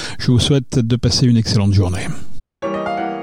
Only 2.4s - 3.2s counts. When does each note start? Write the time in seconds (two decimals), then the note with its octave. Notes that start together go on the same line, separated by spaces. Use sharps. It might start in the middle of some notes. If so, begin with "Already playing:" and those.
2.62 E3 G3 A#3 C#5
2.74 D#5
2.86 F5
2.97 E3 G3 A#3 F#5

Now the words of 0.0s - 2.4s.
Je vous de passer une excellente journée.